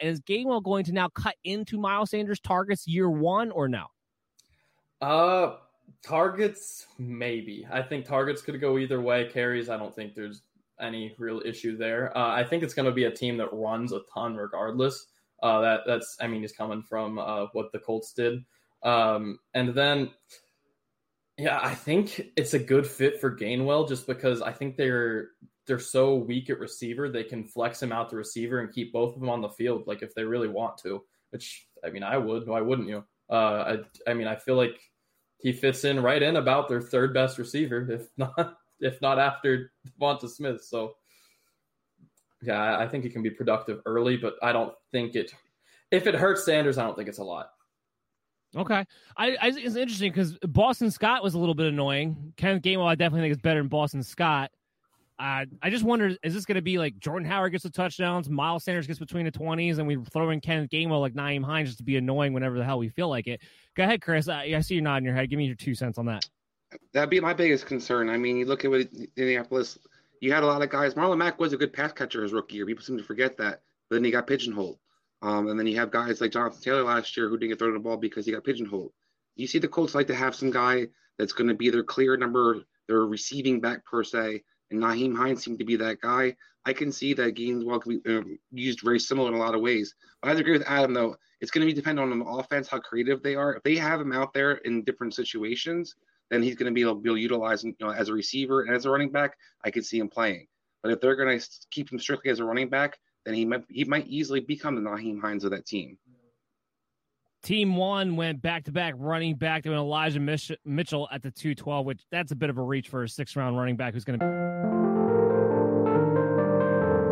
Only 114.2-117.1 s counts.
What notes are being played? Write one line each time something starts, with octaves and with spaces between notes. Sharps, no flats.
F3 F5
A3
F4
G4
A4
A2 A#4
C5
D4
A4
D#3 A#4
C5
G3 D5
C5
F2 A4